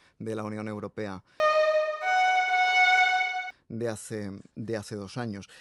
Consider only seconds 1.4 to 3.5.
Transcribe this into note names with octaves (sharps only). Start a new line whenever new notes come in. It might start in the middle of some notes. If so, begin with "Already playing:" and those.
Already playing: D#5
F#5
F#5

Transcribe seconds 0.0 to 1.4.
de, la Unión Europea